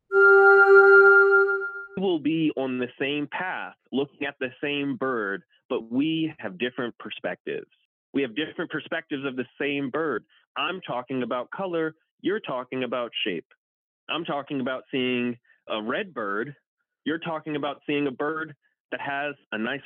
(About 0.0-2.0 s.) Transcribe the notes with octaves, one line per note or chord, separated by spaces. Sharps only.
G4 F6